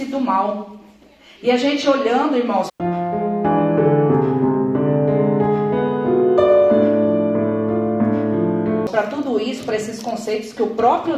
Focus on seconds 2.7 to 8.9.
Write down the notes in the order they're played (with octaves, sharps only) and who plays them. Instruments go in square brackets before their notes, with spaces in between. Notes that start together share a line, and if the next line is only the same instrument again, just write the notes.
[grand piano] F3 [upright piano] F4
[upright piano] G#3
[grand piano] E3 [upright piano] D4
[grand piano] D3 [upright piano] A4
[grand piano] C3 [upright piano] G#4
[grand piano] C3 [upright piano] G#3
[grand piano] D3 [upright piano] D4
[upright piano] G#3
G#4
B3
[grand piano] B2 [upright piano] F4
[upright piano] D5
[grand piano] A2 [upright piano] D4
[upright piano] F3
[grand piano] A2 [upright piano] A3
[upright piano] F4
[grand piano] A2 [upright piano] D4
[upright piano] F3
A3